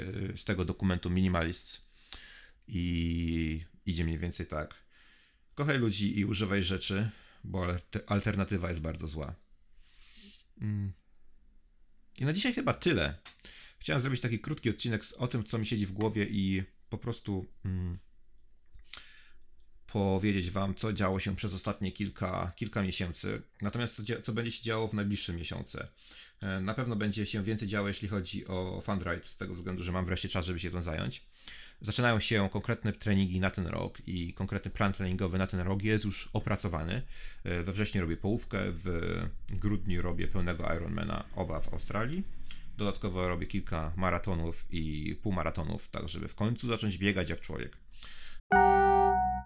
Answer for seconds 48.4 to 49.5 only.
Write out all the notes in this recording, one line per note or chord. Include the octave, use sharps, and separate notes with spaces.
B1 G3 G4 F#5 A#5